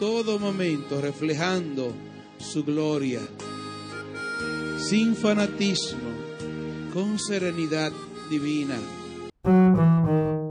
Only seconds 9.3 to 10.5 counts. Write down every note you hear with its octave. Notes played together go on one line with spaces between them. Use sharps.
F#3
E3
D#3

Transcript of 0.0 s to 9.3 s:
todo momento reflejando su gloria. Sin fanatismo, con serenidad divina.